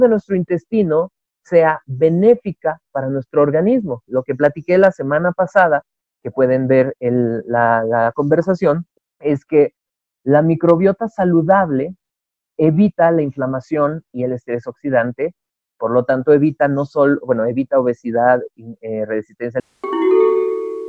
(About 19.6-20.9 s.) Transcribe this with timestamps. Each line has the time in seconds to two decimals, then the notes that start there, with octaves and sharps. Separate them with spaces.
19.84 G4
19.93 E4
20.02 F#4
20.11 A4
20.20 G4